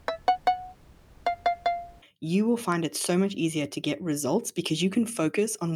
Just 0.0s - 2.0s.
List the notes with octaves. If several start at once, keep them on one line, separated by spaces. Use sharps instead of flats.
E5
F#5
F#5
F5
F5
F5